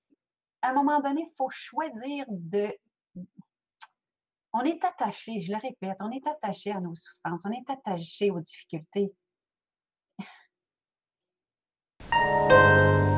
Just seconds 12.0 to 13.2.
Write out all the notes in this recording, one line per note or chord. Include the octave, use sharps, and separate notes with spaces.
A2 D3 G#3 A#5
G1 C5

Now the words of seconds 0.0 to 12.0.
à un moment donné, il faut choisir de. On est attaché, je le répète, on est attaché à nos souffrances, on est attaché aux difficultés.